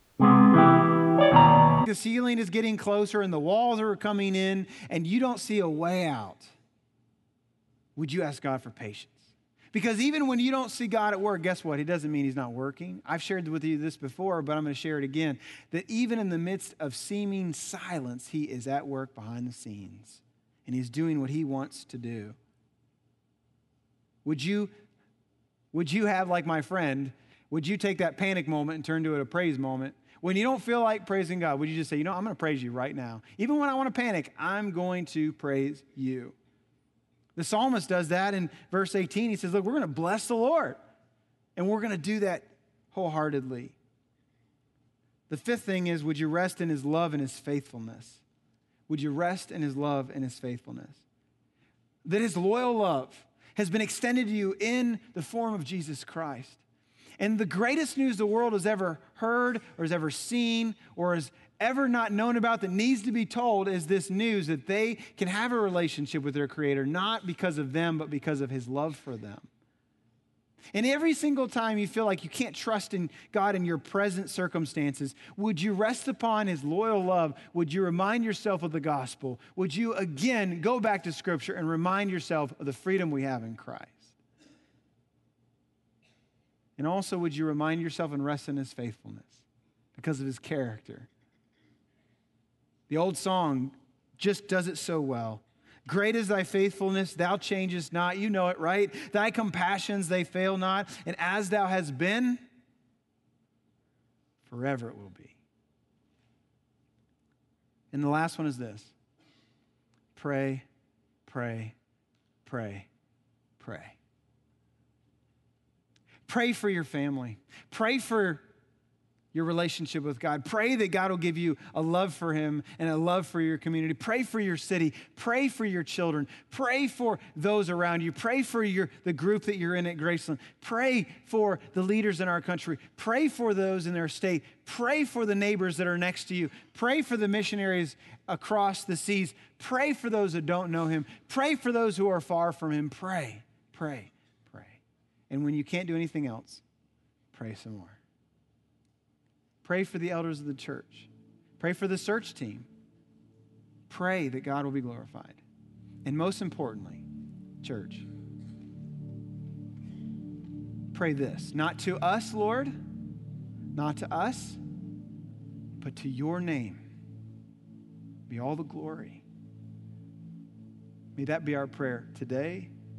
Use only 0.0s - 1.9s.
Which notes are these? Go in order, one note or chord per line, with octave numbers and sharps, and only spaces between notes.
C3 G#3 B3
E3 E4 G4
C#5 D5
D#2 B2 B3 A#5